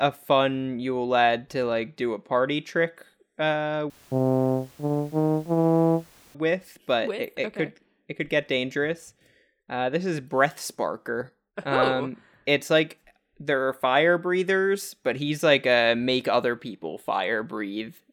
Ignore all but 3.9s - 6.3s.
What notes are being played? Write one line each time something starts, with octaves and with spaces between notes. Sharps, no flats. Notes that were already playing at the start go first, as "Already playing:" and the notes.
C3
D3
D#3
E3